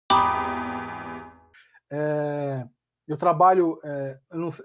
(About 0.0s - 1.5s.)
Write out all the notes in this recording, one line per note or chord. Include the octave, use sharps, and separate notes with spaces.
G#1 E2 G4 G5 A#5 B5 D6 D#6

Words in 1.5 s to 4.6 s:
É, eu trabalho, é, eu não,